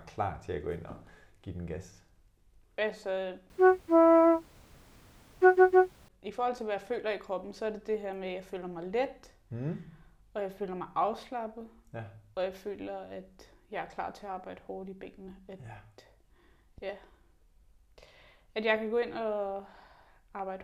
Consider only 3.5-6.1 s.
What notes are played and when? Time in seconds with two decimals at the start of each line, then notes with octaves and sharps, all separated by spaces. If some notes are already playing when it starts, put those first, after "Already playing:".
3.58 F#4
3.89 E4
5.41 F#4
5.57 F#4
5.72 F#4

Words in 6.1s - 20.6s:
i forhold til, hvad jeg føler i kroppen, så er det det her med, at jeg føler mig let, mm. og jeg føler mig afslappet, ja. og jeg føler, at jeg er klar til at arbejde hårdt i benene. At, ja. ja. At jeg kan gå ind og arbejde